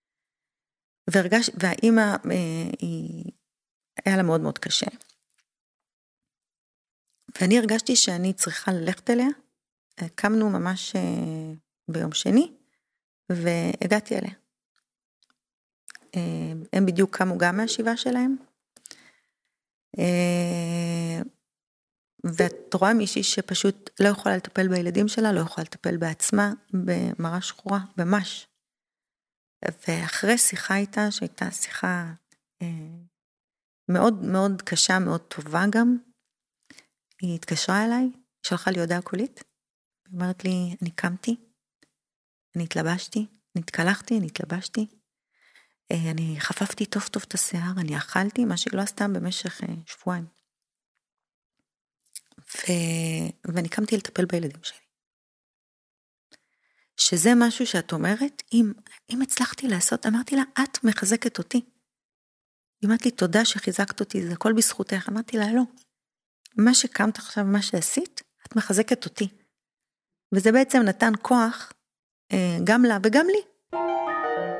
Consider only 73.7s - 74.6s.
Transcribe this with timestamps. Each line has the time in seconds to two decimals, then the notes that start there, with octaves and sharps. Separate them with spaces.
73.73 F4 E5 G#5 A#5
73.88 G5
74.07 D#4 D#6 A6 A#6
74.24 A#4 F#5
74.37 F3 D5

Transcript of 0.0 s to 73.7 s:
והרגש, והאימא היא, היה לה מאוד מאוד קשה. ואני הרגשתי שאני צריכה ללכת אליה, קמנו ממש אה, ביום שני, והגעתי אליה. אה, הם בדיוק קמו גם מהשבעה שלהם, אה, ואת רואה מישהי שפשוט לא יכולה לטפל בילדים שלה, לא יכולה לטפל בעצמה, במראה שחורה, ממש. ואחרי שיחה איתה, שהייתה שיחה אה, מאוד מאוד קשה, מאוד טובה גם, היא התקשרה אליי, שלחה לי הודעה קולית, היא אומרת לי, אני קמתי, אני התלבשתי, אני התקלחתי, אני התלבשתי, אה, אני חפפתי טוב טוב את השיער, אני אכלתי, מה שהיא לא עשתה במשך אה, שבועיים. ו... ואני קמתי לטפל בילדים שלי. שזה משהו שאת אומרת, אם, אם הצלחתי לעשות, אמרתי לה, את מחזקת אותי. היא אמרת לי, תודה שחיזקת אותי, זה הכל בזכותך. אמרתי לה, לא. מה שקמת עכשיו, מה שעשית, את מחזקת אותי. וזה בעצם נתן כוח אה, גם לה וגם לי.